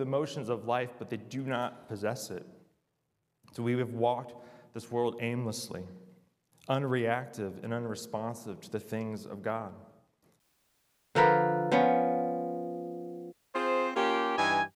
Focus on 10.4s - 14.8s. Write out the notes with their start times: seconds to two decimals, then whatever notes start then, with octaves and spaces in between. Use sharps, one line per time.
11.15 D3 F3 A#4 B4
11.72 F3 B3 C#4
13.55 C4 F4 G#4 C5
13.96 A#3 C#4 F4 G4
14.38 G2 E3 D#4 G4 G#5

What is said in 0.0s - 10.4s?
the motions of life, but they do not possess it. So we have walked this world aimlessly, unreactive and unresponsive to the things of God.